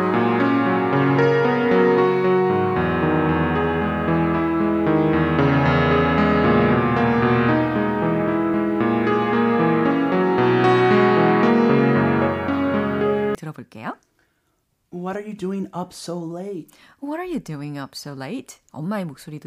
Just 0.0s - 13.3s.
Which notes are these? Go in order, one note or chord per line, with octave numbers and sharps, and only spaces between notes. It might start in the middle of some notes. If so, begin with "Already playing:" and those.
Already playing: G#2 F#3 G#4
A#2
C#4
F#3
C#3
A#4
B3
F#3
F#4
F#3
G#2
E2
D#3
E2
G#4
G#3
E3
E4
G#3
D#3
E2
C#3
E2
G#4
G#3
A#2
B2
A#3
B2
D#4
G#3
E3
E4
G#3
A#2
G#4
A#3
E3
C#4
F#3
B2
F#4
G#3
E3
A#3
C#3
F#2
C#5
C#4
G#3
G#4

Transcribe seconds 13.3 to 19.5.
들어볼게요. What are you doing up so late? What are you doing up so late? 엄마의 목소리도